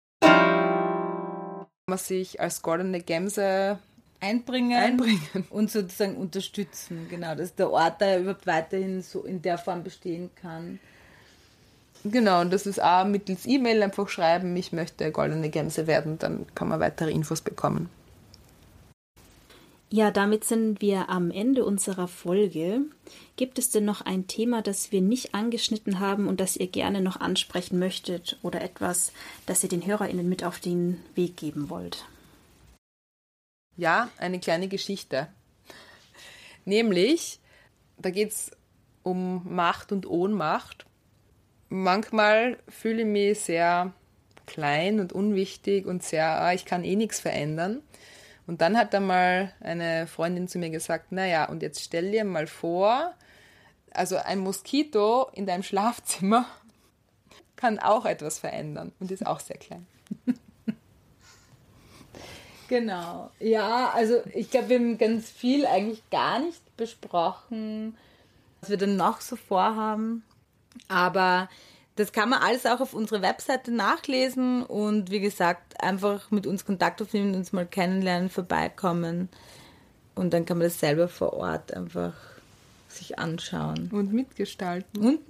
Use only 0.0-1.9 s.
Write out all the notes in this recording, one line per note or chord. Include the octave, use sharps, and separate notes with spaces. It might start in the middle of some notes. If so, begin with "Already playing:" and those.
F3 G3 C#4 D#4 E4 G4